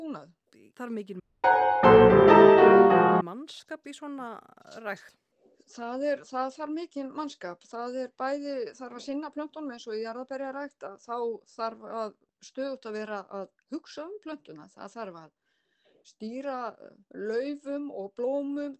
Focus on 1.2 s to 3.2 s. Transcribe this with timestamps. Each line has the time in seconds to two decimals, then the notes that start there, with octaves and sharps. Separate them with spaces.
1.44 C5 F#5 G#5 A#5
1.83 B1 A#2 A4 C5 F#5 C6
2.10 G#1 G4
2.27 E4 G4 A4 D#5 A5 A#5
2.58 G3 A#3 F4 F#4
2.90 F3 G#3 F#4 G#4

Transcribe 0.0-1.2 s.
búnað. Það er mikil